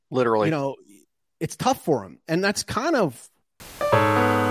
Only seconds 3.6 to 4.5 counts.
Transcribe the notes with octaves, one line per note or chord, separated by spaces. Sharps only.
D5
G#2 A4 C#5
B3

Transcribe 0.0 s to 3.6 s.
literally, you know, it's tough for him, and that's kind of